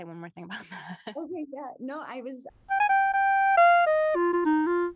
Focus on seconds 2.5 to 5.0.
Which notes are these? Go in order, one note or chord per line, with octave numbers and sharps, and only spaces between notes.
G5
G#5
G5
G5
F5
D#5
F4
F4
D#4
F4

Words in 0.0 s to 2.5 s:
one more thing about that. Okay yeah no i was